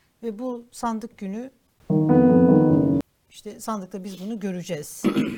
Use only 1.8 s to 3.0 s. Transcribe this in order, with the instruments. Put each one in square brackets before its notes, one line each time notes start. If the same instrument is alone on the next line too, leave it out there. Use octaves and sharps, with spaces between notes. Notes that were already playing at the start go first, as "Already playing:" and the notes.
[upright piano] D#3
[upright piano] F2 [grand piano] B3
[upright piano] F2
D#3
F#1